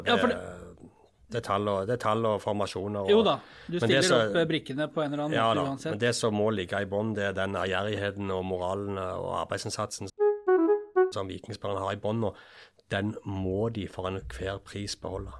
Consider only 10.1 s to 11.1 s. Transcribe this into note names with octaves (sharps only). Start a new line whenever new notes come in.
G#4
F#4
E4
G#4
F#4